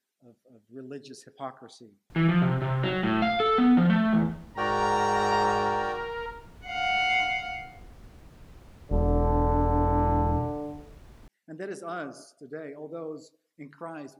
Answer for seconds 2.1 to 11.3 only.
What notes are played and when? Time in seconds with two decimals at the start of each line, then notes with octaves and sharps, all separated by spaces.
2.16 E3
2.29 F3
2.42 C3
2.62 C3
2.83 F#3
3.03 A2
3.22 F5
3.40 A4
3.58 B3
3.77 F3
3.90 A3
4.13 E2
4.57 G#2 F#4 A#4 D5 G5 A#5
6.65 F5 F#5
8.91 E1 D3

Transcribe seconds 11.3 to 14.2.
And that is us today, all those in Christ.